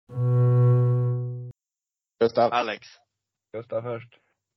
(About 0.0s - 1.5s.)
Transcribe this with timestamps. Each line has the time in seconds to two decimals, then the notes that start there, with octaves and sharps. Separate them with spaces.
0.13 B2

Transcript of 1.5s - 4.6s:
Gustav, Alex. Gustav först.